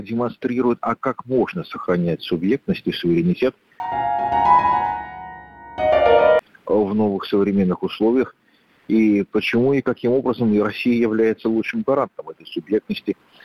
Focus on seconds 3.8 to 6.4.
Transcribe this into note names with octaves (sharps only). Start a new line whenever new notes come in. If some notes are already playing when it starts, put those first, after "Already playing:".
Already playing: F#5 A#5
F5 G#5
F5 G#5
F#5 A#5
G#5 B5
G#5 B5
F#5 A#5
D#5 F#5
D5 F5
A#4 D5
B4 D#5